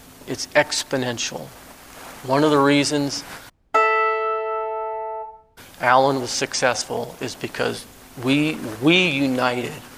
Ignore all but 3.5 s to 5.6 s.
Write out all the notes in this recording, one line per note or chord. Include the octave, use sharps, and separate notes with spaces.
A4 E5